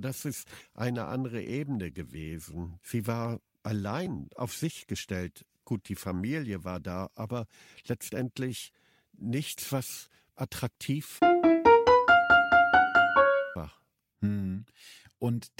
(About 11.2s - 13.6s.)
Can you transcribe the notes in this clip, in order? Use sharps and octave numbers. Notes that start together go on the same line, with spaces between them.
F4 F5
E4 E5
A#4 A#5
B4 B5
F5 F6
F5 F6
F5 F6
F#5 F#6
F5 F6
C#5 C#6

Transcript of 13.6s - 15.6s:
war. Hm. Und